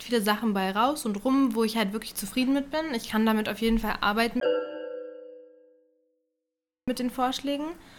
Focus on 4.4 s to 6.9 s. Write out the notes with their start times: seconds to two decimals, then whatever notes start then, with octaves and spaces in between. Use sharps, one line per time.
4.41 D#4 B4 C5 D5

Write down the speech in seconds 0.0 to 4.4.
viele Sachen bei raus und rum, wo ich halt wirklich zufrieden mit bin. Ich kann damit auf jeden Fall arbeiten